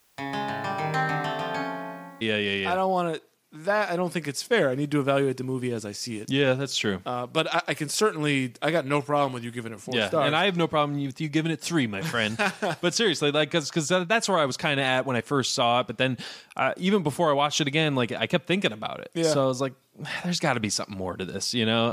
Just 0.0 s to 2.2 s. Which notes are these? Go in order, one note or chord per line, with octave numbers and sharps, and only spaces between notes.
C#3
G#3
A2
G3
D#3
C4
D3
A3
F3
C#4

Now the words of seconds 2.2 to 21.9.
Yeah, yeah, yeah. I don't want to. That I don't think it's fair. I need to evaluate the movie as I see it. yeah, that's true. Uh, but I, I can certainly. I got no problem with you giving it four yeah, stars. and I have no problem with you giving it three, my friend. but seriously, like, because that's where I was kind of at when I first saw it. But then, uh, even before I watched it again, like, I kept thinking about it. Yeah. So I was like, there's got to be something more to this, you know?